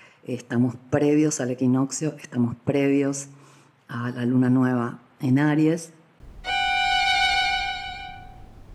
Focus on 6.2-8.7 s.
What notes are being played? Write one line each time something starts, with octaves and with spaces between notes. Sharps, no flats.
F#5 G5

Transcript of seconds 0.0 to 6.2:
estamos previos al equinoccio, estamos previos a la luna nueva en Aries